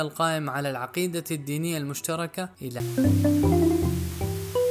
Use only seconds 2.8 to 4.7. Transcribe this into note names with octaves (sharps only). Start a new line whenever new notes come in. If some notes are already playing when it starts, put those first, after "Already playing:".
Already playing: B2 F4
C4
G2 E3 D4
D4
F2 E3 G4
F4
E4
F4
E2 C3 F3 F4
G2 E3 G4
B4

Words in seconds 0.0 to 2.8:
القائم على العقيدة الدينية المشتركة إلى